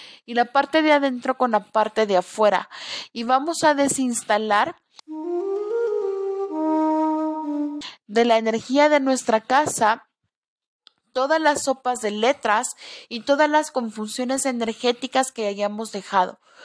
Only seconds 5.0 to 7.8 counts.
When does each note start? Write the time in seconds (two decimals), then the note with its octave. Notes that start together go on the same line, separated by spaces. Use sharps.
5.08 D#4
5.24 F4
5.41 G4
5.56 G#4
5.71 A#4
5.87 G#4
6.02 G4
6.50 D#4
7.43 D4